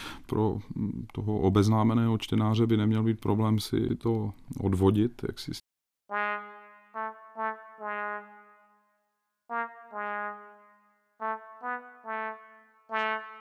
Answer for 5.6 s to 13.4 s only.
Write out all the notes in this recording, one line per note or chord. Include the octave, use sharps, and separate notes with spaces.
G#3
A3
A3
G#3
A#3
G#3
A3
B3
A3
A3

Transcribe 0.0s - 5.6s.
pro hm, toho obeznámeného čtenáře by neměl být problém si to odvodit, jak si z